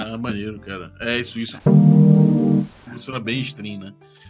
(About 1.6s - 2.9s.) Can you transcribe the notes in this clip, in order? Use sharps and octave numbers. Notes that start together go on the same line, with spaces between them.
D3 D#3 G3 A#3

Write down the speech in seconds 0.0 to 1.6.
Ah, maneiro, cara. É, isso, isso é.